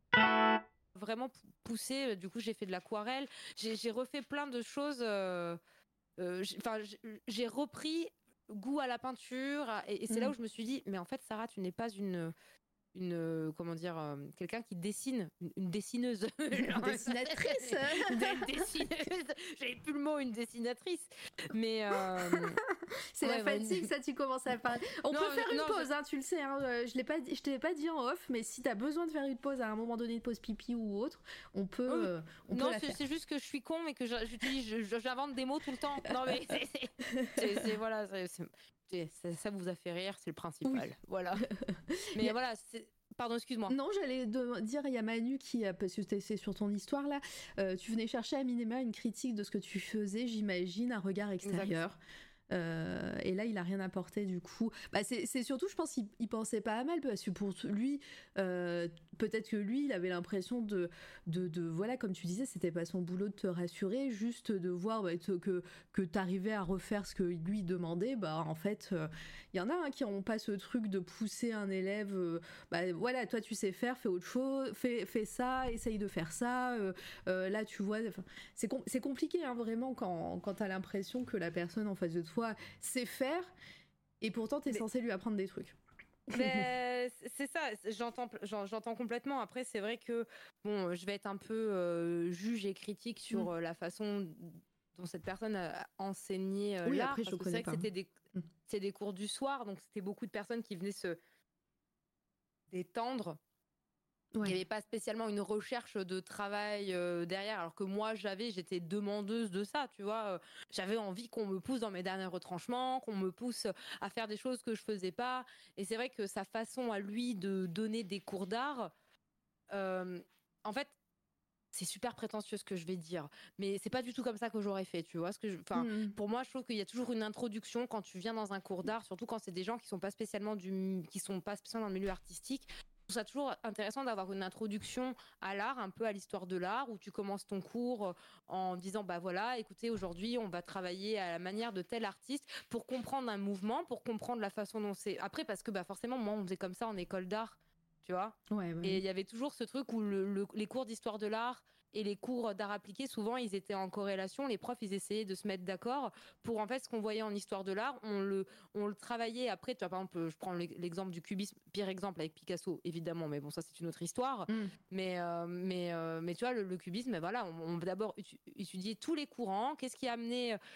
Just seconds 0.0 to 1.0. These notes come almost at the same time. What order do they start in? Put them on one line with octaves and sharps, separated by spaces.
B4 A3 A4 F#4 E4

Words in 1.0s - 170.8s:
vraiment poussé. Du coup, j'ai fait de l'aquarelle, j'ai refait plein de choses. Enfin, j'ai repris goût à la peinture. Et, c'est là mm. où je me suis dit, mais en fait, Sarah, tu n'es pas une une euh, comment dire euh, quelqu'un qui dessine une, dessineuse. Une dessinatrice. J'avais plus le mot une dessinatrice. Mais euh, c'est la fatigue ça tu commences à parler on peut faire une pause hein, tu le sais hein, je l'ai pas je te l'ai pas dit en off mais si tu as besoin de faire une pause à un moment donné une pause pipi ou autre on peut, on non c'est juste que je suis con mais que j'utilise j'invente des mots tout le temps. Non mais c'est voilà ça, vous a fait rire, c'est le principal. Voilà. Mais voilà, Pardon, excuse-moi. Non, j'allais dire, il y a Manu qui, parce que c'est sur ton histoire là, euh, tu venais chercher à minima une critique de ce que tu faisais, j'imagine, un regard extérieur. Euh, et là, il a rien apporté du coup. Bah, c'est surtout, je pense qu'il pensait pas à mal parce que pour lui, euh, peut-être que lui, il avait l'impression de, de, voilà, comme tu disais, c'était pas son boulot de te rassurer, juste de voir bah, que, que tu arrivais à refaire ce que lui demandait. Bah, en fait, il euh, y en a hein, qui n'ont pas ce truc de pousser un élève, euh, bah, voilà, toi tu sais faire, fais autre chose, fais, fais ça, essaye de faire ça. Euh, là, tu vois, c'est c'est compliqué hein, vraiment quand, quand tu as l'impression que la personne en face de toi sait faire et pourtant tu es censé lui apprendre des trucs. C'est ça, j'entends, j'entends complètement. Après, c'est vrai que bon, je vais être un peu euh, juge et critique sur mm. euh, la façon dont cette personne a enseigné euh, l'art. Parce que c'est que c'était des, mm. c'est des cours du soir, donc c'était beaucoup de personnes qui venaient se détendre il n'y avait pas spécialement une recherche de travail euh, derrière, alors que moi j'avais, j'étais demandeuse de ça, tu vois. Euh, j'avais envie qu'on me pousse dans mes derniers retranchements, qu'on me pousse à faire des choses que je faisais pas. Et c'est vrai que sa façon à lui de donner des cours d'art, euh, en fait, c'est super prétentieux ce que je vais dire, mais c'est pas du tout comme ça que j'aurais fait, tu vois. Ce que je, enfin, mmh. pour moi, je trouve qu'il y a toujours une introduction quand tu viens dans un cours d'art, surtout quand c'est des gens qui sont pas spécialement du, qui sont pas spécialement dans le milieu artistique trouve ça toujours intéressant d'avoir une introduction à l'art, un peu à l'histoire de l'art, où tu commences ton cours euh, en disant bah voilà, écoutez, aujourd'hui on va travailler à la manière de tel artiste pour comprendre un mouvement, pour comprendre la façon dont c'est. Après, parce que bah forcément, moi on faisait comme ça en école d'art, tu vois. Et il y avait toujours ce truc où les cours d'histoire de l'art et les cours d'art appliqué, souvent, ils étaient en corrélation. Les profs, ils essayaient de se mettre d'accord pour, en fait, ce qu'on voyait en histoire de l'art, on le, on le travaillait après. Tu vois, par exemple, je prends l'exemple du cubisme, pire exemple avec Picasso, évidemment, mais bon, ça, c'est une autre histoire. Mm. Mais, euh, mais, euh, mais tu vois, le, cubisme, ben voilà, on, va d'abord étudier tous les courants. Qu'est-ce qui a amené